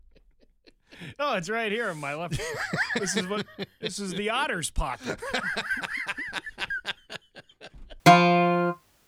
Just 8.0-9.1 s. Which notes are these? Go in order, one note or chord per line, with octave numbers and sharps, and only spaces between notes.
F3 F4